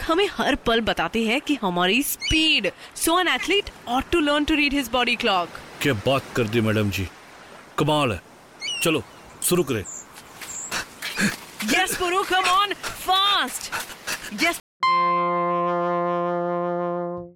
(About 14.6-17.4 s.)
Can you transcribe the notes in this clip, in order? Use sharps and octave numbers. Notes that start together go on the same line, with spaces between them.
F3 C6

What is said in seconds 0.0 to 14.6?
हमें हर पल बताती है कि हमारी speed so an athlete ought to learn to read his body clock क्या बात कर दी मैडम जी? कमाल है। चलो शुरू करें। Yes Puru come on fast yes